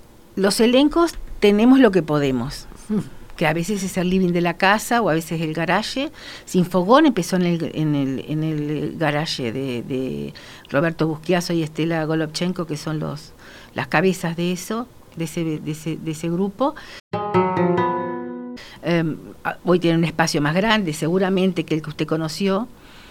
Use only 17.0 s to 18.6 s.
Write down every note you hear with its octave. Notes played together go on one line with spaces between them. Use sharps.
G#3
F#3
F3
B3